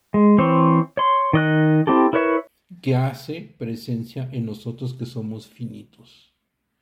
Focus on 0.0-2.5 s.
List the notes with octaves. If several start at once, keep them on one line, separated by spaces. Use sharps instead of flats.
G#3
E3 C4 C5 C#5
C#5 C6
D#3 D#5 F#6
C4 E4 G4 A4
E4 A#4 B4 C#5 E5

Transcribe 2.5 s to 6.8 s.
que hace presencia en nosotros que somos finitos.